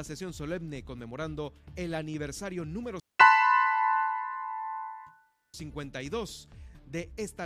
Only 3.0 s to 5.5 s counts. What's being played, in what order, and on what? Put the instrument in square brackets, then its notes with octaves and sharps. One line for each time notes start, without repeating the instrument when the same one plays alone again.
[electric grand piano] A5 B5 C6 F#6 B6 E7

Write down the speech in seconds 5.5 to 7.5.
52 de esta